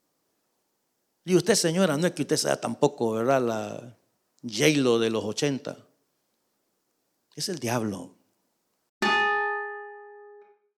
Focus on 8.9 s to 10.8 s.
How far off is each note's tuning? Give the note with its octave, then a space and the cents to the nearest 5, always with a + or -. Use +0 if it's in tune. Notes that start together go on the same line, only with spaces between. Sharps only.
G#4 -10 A5 +0 D#6 +0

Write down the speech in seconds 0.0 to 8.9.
Y usted, señora, no es que usted sea tampoco, ¿verdad? La j de los 80. Es el diablo.